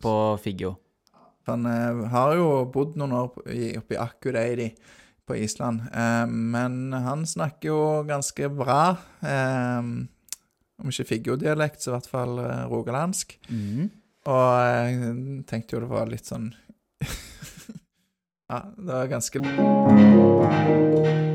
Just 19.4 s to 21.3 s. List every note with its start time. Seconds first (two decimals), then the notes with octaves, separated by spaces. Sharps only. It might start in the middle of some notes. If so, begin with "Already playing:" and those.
Already playing: C#3
19.58 G#3 C#4
19.85 G#2 C#3
20.12 F3 A#3 C#4
20.38 A#2 D#3
20.65 A#3 D#4
20.93 D#3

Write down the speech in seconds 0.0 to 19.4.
på Figgjo. Han eh, har jo bodd noen år oppe i Akureyri på Island, eh, men han snakker jo ganske bra. Eh, om ikke Figgjo-dialekt, så i hvert fall rogalandsk. Mm. Og jeg tenkte jo det var litt sånn Ja, det var ganske